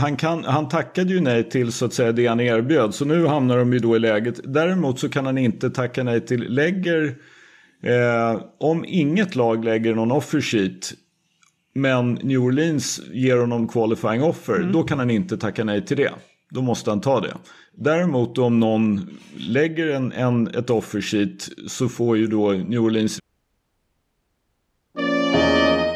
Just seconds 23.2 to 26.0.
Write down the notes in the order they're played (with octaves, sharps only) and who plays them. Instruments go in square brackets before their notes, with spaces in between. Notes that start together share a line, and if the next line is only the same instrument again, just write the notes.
[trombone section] F3 A#3 C#4 [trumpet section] D5
[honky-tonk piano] E2 [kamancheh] D#5